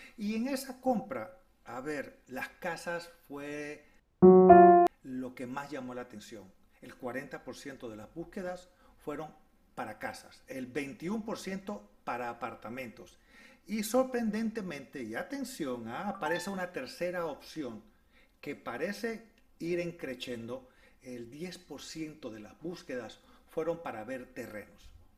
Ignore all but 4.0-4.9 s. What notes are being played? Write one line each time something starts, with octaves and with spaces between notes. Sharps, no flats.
F#3
F4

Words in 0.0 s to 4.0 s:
Y en esa compra a ver, las casas fue